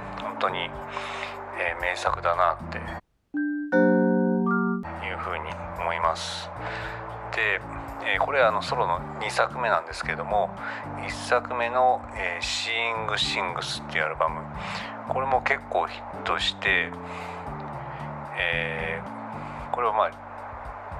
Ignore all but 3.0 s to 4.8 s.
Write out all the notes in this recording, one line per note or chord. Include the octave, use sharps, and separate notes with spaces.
D4 G6
F#3 A#3 D4 G4 C5 F#6
D6 F6